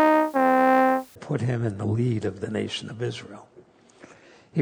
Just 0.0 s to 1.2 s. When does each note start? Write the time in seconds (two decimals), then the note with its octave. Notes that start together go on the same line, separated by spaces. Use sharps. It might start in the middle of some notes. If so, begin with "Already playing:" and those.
Already playing: D#4
0.35 C4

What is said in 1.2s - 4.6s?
to put him in the lead of the nation of Israel. He